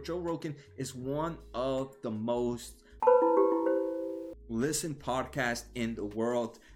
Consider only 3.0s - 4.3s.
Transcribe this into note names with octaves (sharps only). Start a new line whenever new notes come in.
A5
B4 C5 B5
E4
G4
E4
C5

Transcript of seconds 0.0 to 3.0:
Joe Rogan is one of the most